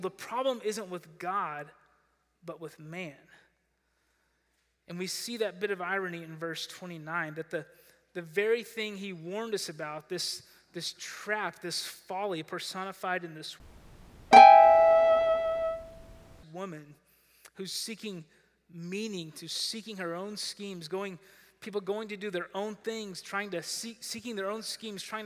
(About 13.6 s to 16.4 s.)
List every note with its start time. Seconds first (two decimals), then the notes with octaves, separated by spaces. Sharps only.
14.33 E5 G5 G#5